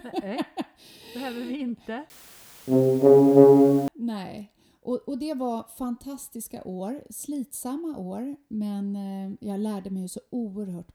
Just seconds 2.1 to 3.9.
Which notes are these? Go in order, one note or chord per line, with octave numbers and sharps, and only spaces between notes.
C3
C#3
C#3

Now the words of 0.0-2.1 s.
Nej, behöver vi inte.